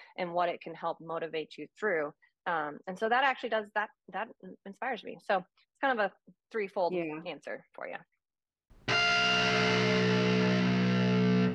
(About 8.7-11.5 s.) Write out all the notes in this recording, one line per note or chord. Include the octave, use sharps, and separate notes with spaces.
B1 F5